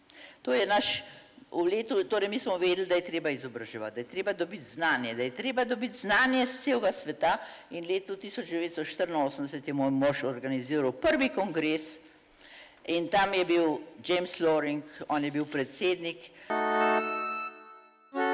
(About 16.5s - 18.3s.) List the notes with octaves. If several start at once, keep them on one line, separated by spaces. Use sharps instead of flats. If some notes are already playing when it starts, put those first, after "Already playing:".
Already playing: A3 D#4 F#4 A4
E6
C#4 F#4 A4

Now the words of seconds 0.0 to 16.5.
To je naš, v letu, torej mi smo vedeli, da je treba izobraževati, da je treba dobiti znanje, da je treba dobiti znanje z celega sveta in letu 1984 je moj mož organiziral prvi kongres in tam je bil James Loring, on je bil predsednik